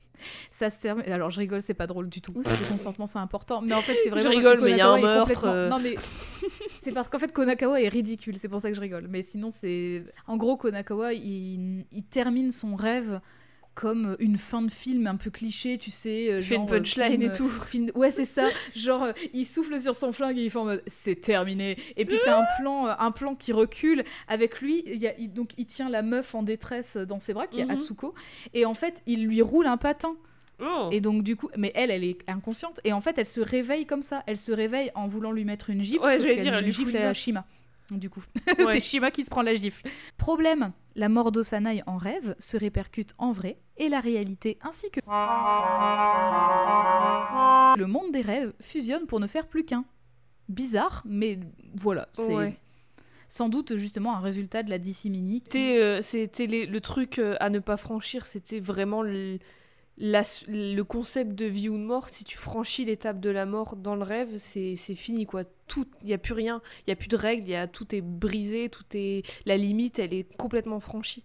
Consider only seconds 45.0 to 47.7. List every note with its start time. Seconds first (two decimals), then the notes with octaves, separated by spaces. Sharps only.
45.10 G#3
45.26 A#3
45.44 G#3
45.61 F#3
45.78 G#3
45.96 G#3
46.13 F#3
46.31 F3
46.48 F#3
46.65 G#3
46.83 F#3
46.99 G#3
47.34 C4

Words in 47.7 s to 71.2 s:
le monde des rêves fusionnent pour ne faire plus qu'un. Bizarre, mais voilà, c'est Ouais. sans doute justement un résultat de la qui- C'était, euh, le truc euh, à ne pas franchir, c'était vraiment le, la- le concept de vie ou de mort. Si tu franchis l'étape de la mort dans le rêve, c'est c'est fini quoi. Tout, il y a plus rien, il y a plus de règles, y a tout est brisé, tout est la limite, elle est complètement franchie.